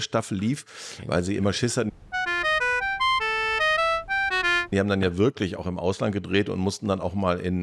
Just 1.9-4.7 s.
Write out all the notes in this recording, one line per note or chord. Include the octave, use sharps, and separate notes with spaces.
F#5
F4
D#5
B4
G5
C6
A4
D#5
E5
G5
F#4
F4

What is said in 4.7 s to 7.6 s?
Die haben dann ja wirklich auch im Ausland gedreht und mussten dann auch mal in,